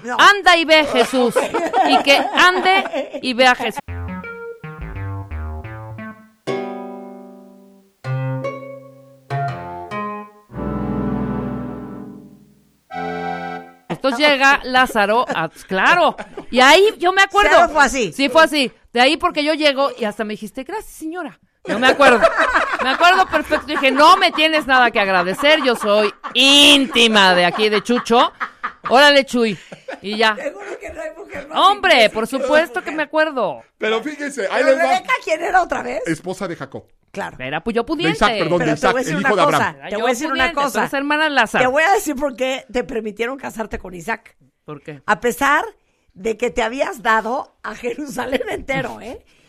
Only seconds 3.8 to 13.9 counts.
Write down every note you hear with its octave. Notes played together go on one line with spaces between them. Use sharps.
F2
F#3
A#4
D#3
A1
G2
D#2
A2
A3
G3 B3 F#4 G4 C#5 E5
C3
C#5
C#3
F2
G#3
B1 D3 E3 G3 G#3 B3
F2 E5 F#5 G5